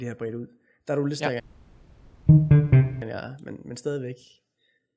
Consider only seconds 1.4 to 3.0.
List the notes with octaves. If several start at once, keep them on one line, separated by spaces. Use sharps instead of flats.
D#3
D3
C3